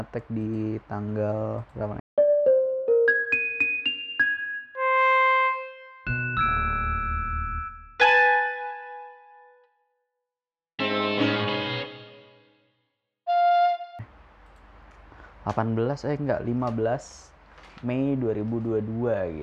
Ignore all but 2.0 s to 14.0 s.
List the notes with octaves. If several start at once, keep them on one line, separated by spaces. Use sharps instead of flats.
D5
C5
A#4
G#6
D#7
D#7
F7
G#6
C5
B2 D#3 F#6 E7
D1 D#2 E6 G#6 D7
B4 G#5 A5
G#2 C4 E5 A5
A2 B3 C#4 D#4
C#5 B5
F5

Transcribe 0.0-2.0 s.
ngetek di tanggal berapa